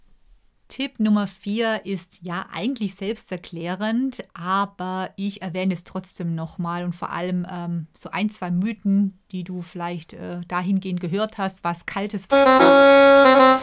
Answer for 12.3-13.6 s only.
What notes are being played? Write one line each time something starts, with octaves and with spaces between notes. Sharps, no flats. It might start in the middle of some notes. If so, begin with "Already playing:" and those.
C#4
C4
E3 F#3 C#4
C4
C#4
C4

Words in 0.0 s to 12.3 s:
Tipp Nummer vier ist ja eigentlich selbsterklärend, aber ich erwähne es trotzdem nochmal und vor allem ähm, so ein, zwei Mythen, die du vielleicht äh, dahingehend gehört hast, was kaltes